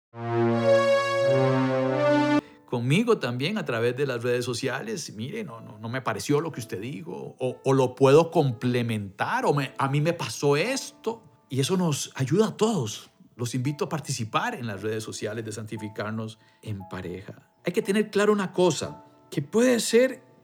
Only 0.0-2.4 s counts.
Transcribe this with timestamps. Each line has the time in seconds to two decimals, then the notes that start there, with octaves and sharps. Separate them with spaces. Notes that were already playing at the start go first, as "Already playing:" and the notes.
0.13 A#2
0.49 C#5
1.20 C3
1.86 D4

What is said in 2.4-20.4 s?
conmigo también a través de las redes sociales. Mire, no, no, no me pareció lo que usted dijo. O, lo puedo complementar. O me, a mí me pasó esto. Y eso nos ayuda a todos. Los invito a participar en las redes sociales de Santificarnos en pareja. Hay que tener claro una cosa, que puede ser